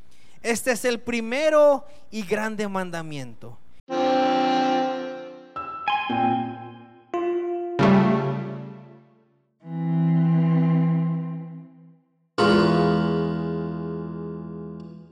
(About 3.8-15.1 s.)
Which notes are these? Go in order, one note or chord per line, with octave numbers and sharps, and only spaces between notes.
D3 F3 C4
E6
G#5 C6
A#2 C4 G5
F4
C#3 G3 A3
E3 C4
E2 G#3 F4 A#4 B5 C#6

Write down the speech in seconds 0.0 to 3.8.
Este es el primero y grande mandamiento.